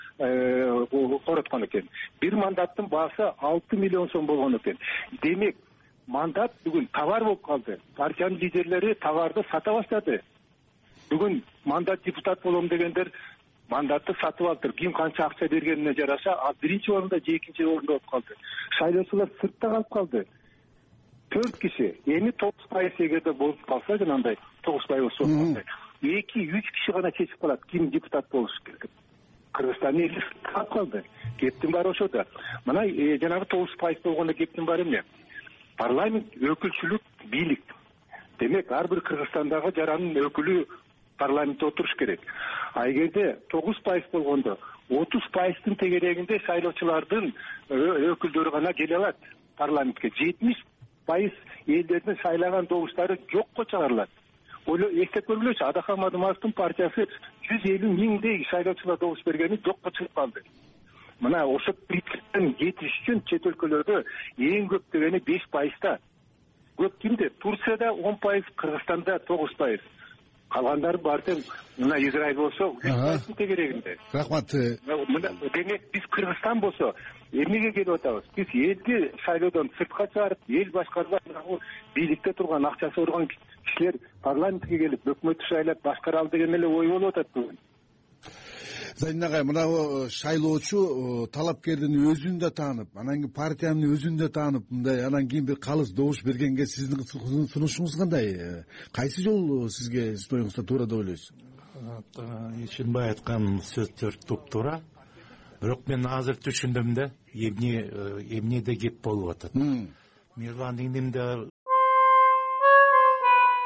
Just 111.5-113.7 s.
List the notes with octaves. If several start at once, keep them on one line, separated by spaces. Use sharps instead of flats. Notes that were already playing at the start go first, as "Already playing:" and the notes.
C5
C#5
C5
B4